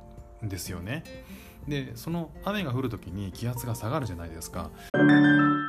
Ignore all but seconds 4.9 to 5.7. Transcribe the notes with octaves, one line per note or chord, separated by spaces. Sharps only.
D3 F#3 A3 D4 G6
A6
G6
E6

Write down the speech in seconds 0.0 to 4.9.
んですよね。でその雨が降る時に気圧が下がるじゃないですか。